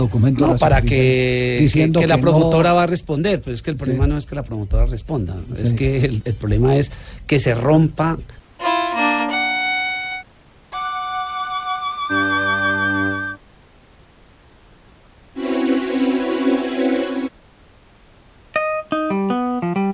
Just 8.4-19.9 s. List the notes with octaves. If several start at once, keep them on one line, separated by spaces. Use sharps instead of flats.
E4 F4
A#3 D4
F#5
F#5 D6
G2 D4 G6
C4 C#4 E4 F#4 B4 C#5
D#5
D#4
G3
B3
F3
G3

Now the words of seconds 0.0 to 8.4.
documento? no, para que, Diciendo que, que la no- promotora va a responder, pero es que el problema no es que la promotora responda, es que el, el problema es que se rompa